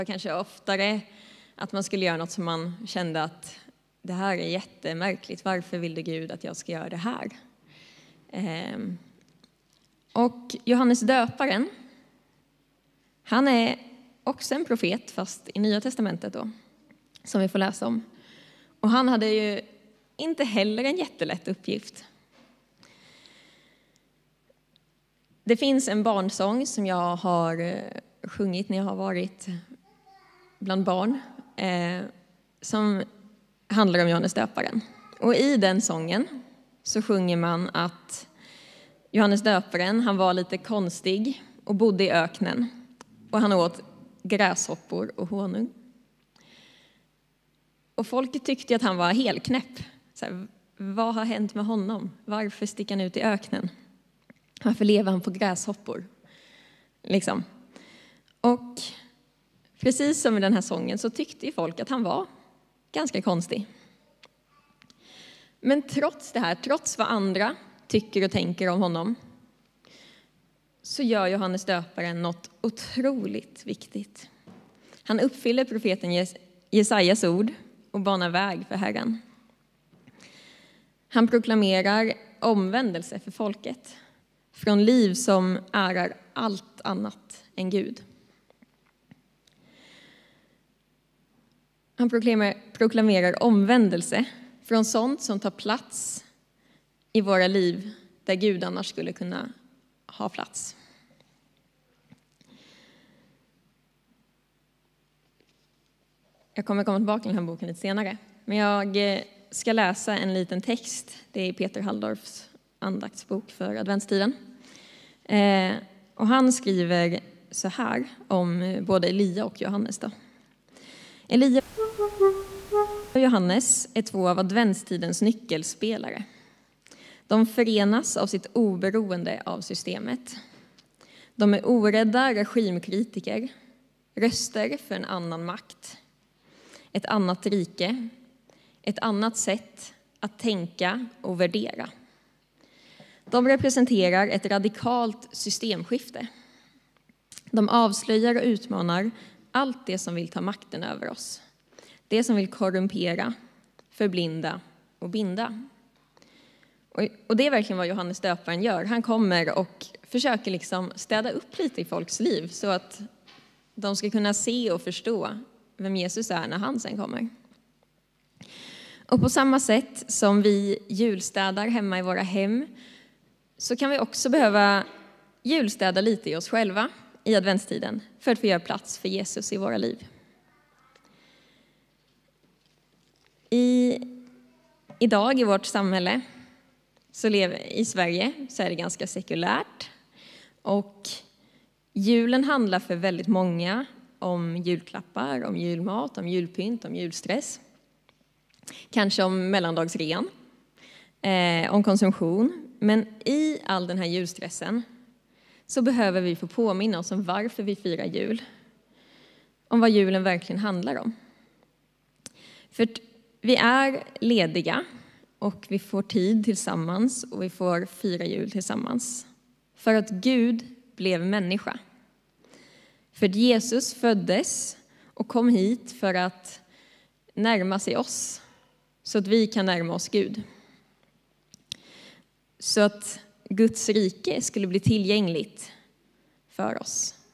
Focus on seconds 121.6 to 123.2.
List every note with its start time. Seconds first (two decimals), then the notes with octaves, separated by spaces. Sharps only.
121.77 A4
121.98 G#4
122.19 G4
122.71 G#4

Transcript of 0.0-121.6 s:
var kanske oftare att man skulle göra något som man kände att det här är jättemärkligt. Varför vill du Gud att jag ska göra det här? Ehm. Och Johannes döparen, han är också en profet, fast i Nya testamentet då, som vi får läsa om. Och han hade ju inte heller en jättelätt uppgift. det finns en barnsång som jag har eh, sjungit när jag har varit bland barn eh, som handlar om Johannes döparen. Och i den sången så sjunger man att Johannes döparen, han var lite konstig och bodde i öknen och han åt gräshoppor och honung. Och folket tyckte att han var helknäpp. Så här, vad har hänt med honom? Varför sticker han ut i öknen? Varför lever han på gräshoppor? Liksom. Och precis som i den här sången så tyckte ju folk att han var ganska konstig. Men trots det här, trots vad andra tycker och tänker om honom, så gör Johannes döparen något otroligt viktigt. Han uppfyller profeten Jesajas ord och banar väg för Herren. Han proklamerar omvändelse för folket från liv som ärar allt annat än Gud. Han proklamerar omvändelse från sånt som tar plats i våra liv där Gud annars skulle kunna ha plats. Jag kommer komma tillbaka till den här boken lite senare. Men jag eh, ska läsa en liten text. Det är Peter Halldorfs andaktsbok för adventstiden. Eh, och han skriver så här om eh, både Elia och Johannes. Då. Elia